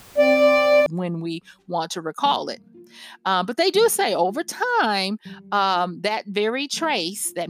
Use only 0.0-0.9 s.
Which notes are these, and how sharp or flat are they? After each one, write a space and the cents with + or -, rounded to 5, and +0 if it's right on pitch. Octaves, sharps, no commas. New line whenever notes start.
C4 +10 D5 +5